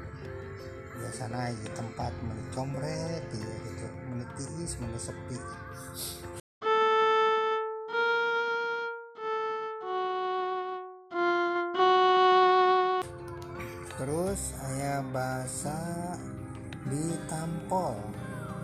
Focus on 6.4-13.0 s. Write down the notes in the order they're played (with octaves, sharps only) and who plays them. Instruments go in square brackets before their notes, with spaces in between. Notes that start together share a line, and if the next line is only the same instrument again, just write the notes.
[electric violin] A4
A#4
A4
F#4
F4
F#4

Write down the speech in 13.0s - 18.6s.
Terus ayah bahasa ditampol.